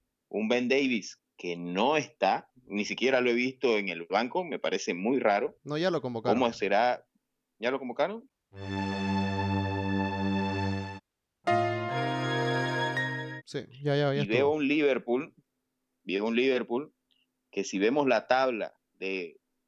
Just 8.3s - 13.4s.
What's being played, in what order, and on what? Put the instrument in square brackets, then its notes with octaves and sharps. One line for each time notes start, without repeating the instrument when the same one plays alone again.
[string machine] G2 A5
[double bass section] A2 [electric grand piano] F4 D#5 F5
[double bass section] C3 [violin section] D#4 A#4 G#6
[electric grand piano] A#6